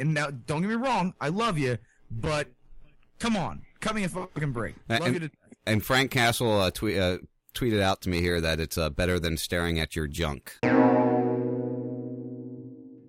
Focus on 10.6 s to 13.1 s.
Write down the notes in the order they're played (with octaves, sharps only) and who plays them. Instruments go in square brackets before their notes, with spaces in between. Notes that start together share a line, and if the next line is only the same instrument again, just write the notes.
[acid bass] B2 [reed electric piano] C4 D#4 A#4